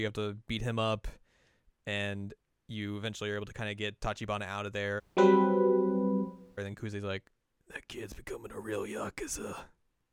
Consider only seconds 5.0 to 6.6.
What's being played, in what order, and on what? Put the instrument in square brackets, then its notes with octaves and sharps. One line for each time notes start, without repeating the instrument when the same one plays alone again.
[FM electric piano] F#3 G3 C4 B4